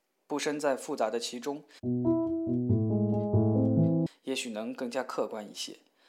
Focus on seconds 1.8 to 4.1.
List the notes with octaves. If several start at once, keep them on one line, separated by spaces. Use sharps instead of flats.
B2
E4
E4
B2
A2
G#3
G#3
A2
C4
E3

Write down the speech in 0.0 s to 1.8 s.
不身在复杂的其中，